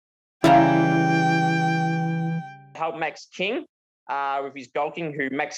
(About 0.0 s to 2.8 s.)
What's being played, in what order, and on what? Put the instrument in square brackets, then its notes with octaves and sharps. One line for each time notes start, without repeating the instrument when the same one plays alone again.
[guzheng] C#3 G3 A#5 [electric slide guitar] E3 G#5 [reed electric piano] E4 [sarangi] G5